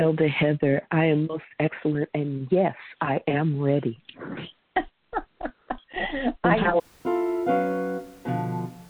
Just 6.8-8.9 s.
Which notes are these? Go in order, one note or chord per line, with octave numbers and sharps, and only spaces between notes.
E4 F4 A4
F#3 C#4 B4 F5
B2 D3 F3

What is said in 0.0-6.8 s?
Elder Heather. I am most excellent, and yes, I am ready. I how